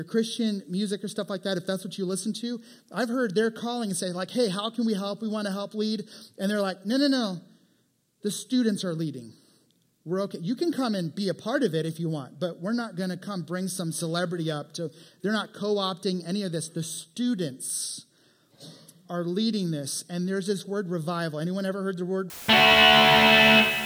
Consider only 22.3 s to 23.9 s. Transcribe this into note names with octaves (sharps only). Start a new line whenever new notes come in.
A3 F#4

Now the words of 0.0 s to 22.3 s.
Christian music or stuff like that, if that's what you listen to, I've heard they're calling and saying like, hey, how can we help? We want to help lead. And they're like, no, no, no. The students are leading. We're okay. You can come and be a part of it if you want, but we're not going to come bring some celebrity up to, they're not co-opting any of this. The students are leading this. And there's this word revival. Anyone ever heard the word